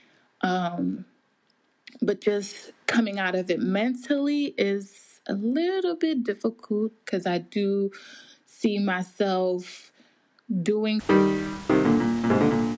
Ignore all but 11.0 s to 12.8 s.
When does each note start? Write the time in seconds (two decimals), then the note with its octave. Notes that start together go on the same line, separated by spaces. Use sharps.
11.09 D#3 G3
11.70 C3 D#3
11.85 A#2 D3
12.00 A#2
12.24 A#2
12.30 G#2 C3
12.41 A#2 D3
12.51 A#2 D3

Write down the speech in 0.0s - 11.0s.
Um, but just coming out of it mentally is a little bit difficult because I do see myself doing